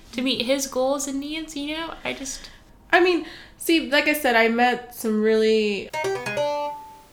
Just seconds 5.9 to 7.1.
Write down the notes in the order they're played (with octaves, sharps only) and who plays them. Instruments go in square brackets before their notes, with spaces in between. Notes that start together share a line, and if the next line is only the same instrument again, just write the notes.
[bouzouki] D#4
G4
B3
G#3
D4